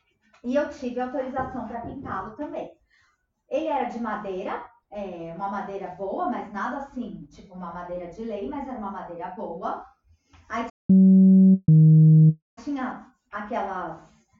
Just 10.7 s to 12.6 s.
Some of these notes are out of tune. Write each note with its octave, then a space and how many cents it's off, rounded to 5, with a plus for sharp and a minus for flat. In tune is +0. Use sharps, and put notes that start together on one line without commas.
F#3 +45
D#3 +15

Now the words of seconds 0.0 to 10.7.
E eu tive autorização para pintá-lo também. Ele era de madeira, é, uma madeira boa, mas nada assim, tipo uma madeira de lei, mas era uma madeira boa. Aí